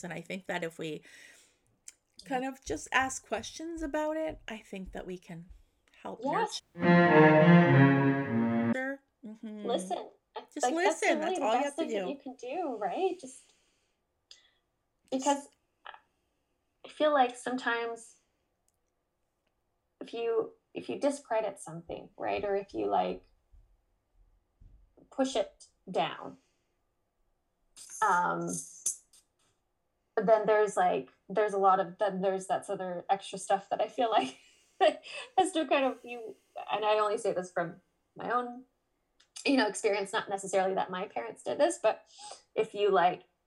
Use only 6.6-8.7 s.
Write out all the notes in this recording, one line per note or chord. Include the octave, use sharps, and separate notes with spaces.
F3
D#3
F3
C#3
C#3
A#2